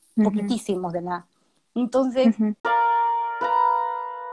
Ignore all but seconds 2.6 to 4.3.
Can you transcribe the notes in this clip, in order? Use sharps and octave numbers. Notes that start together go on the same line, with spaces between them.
A#4 D5 F5
B4 F5 A#5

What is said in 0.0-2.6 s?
poquitísimos de la. Entonces,